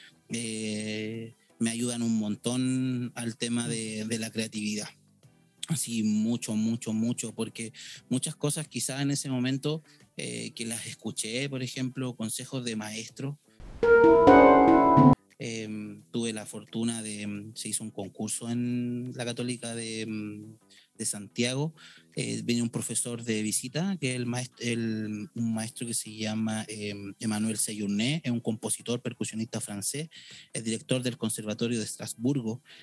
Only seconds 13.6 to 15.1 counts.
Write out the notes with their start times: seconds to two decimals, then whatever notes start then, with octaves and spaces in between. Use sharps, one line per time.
13.83 A#4
14.04 E4
14.27 C#4 D4 G#4 C5 F#5
14.68 E4
14.97 D3 B3 C4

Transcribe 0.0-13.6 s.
eh, me ayudan un montón al tema de, de la creatividad. Así mucho, mucho, mucho, porque muchas cosas quizás en ese momento eh, que las escuché, por ejemplo, consejos de maestros.